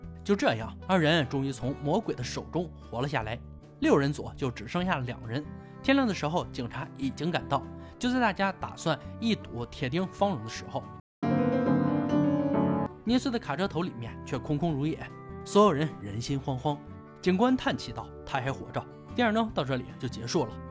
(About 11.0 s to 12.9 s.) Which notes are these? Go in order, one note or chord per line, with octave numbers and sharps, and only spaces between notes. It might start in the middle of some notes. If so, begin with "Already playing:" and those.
G#1 F#2 D3 A#3
C4
B3
C4
G#1 F#2 D3 C4
D4
G#1 F#2 D3 D4
C#4
C#4
G#1 F#2 D3 A3